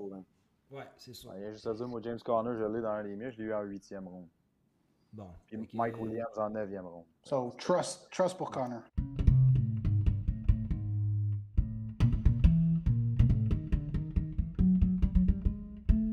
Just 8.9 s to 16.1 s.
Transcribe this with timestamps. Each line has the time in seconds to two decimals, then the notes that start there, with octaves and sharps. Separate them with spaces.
8.98 C#3
9.19 C#3
9.27 C3
9.55 A2
9.85 G#2
10.06 G2
10.28 A2
10.48 A2
10.71 G#2
11.58 A2
12.00 A#2
12.12 A2
12.25 A#2
12.44 E3
12.86 A#2
13.19 A#2
13.29 A2
13.51 D#3
13.72 D3
13.94 D#3
14.16 D#3
14.38 E3
14.59 F#3
14.81 F#3
15.02 G3
15.15 F#3
15.28 G3
15.45 G#3
15.89 A3